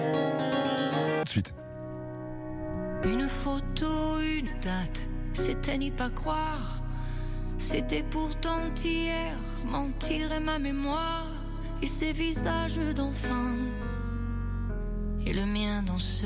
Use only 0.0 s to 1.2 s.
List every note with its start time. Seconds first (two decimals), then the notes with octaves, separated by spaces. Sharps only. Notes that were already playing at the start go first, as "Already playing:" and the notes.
Already playing: C3 D#3 A#3
0.13 C#4
0.39 C4
0.52 C#4
0.65 C4
0.77 C#4
0.91 D#3 A#3 C#4
1.07 G4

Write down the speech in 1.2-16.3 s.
de suite. Une photo, une date, c'était n'y pas croire. C'était pourtant hier, mentir et ma mémoire. Et ces visages d'enfants. Et le mien dans ce